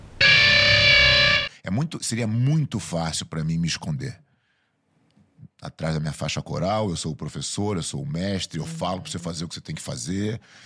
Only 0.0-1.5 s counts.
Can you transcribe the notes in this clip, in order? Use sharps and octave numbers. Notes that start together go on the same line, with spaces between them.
C#5 D5